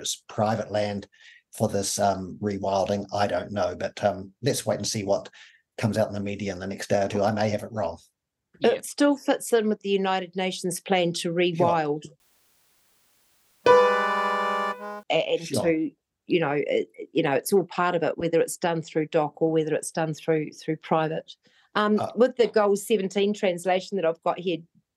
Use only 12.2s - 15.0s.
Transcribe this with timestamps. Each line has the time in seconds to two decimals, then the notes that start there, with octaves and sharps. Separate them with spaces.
13.66 G3 G#3 B4 D5
14.79 G#3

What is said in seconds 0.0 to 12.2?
it's private land for this um, rewilding. I don't know. But um, let's wait and see what comes out in the media in the next day or two. I may have it wrong. It still fits in with the United Nations plan to rewild sure.